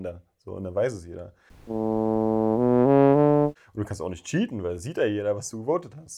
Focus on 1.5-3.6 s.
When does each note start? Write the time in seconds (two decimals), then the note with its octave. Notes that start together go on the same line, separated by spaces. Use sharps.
1.70 A2
2.57 B2
2.86 C#3
3.15 D3